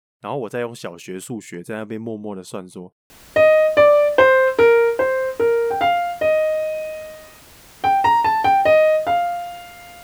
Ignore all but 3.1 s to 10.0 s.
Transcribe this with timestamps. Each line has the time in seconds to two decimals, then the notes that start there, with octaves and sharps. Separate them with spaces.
3.36 D#5
3.77 D5
4.18 C5
4.59 A#4
4.99 C5
5.40 A#4
5.70 G5
5.81 F5
6.21 D#5
7.84 G5
8.04 A#5
8.24 A5
8.44 G5
8.65 D#5
9.07 F5